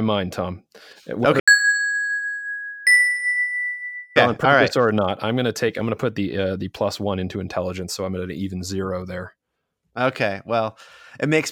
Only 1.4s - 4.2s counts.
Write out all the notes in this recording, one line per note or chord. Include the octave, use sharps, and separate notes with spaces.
G#6
B6